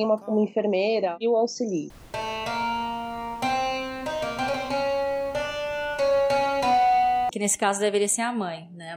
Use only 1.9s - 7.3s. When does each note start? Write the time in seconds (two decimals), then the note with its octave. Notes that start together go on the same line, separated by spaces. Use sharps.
2.14 A3
2.46 A#3
3.42 C4
4.06 D#4
4.22 A#3
4.39 C4
4.48 C#4
4.54 C4
4.70 C#4
5.35 D4
5.99 C#4
6.30 C#4
6.62 B3